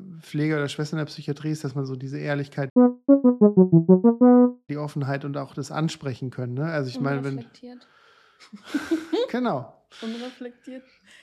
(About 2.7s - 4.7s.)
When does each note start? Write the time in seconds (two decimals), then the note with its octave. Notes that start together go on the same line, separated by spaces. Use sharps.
2.76 B3
3.08 C#4
3.24 B3
3.41 G#3
3.57 F#3
3.72 E3
3.88 F#3
4.04 A#3
4.21 B3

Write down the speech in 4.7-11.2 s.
die Offenheit und auch das ansprechen können. Ne? Also ich meine, wenn genau unreflektiert.